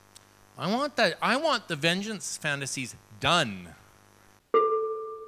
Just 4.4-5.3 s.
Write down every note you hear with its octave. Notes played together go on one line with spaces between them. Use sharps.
A4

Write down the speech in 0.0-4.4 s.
I want that. I want the vengeance fantasies done.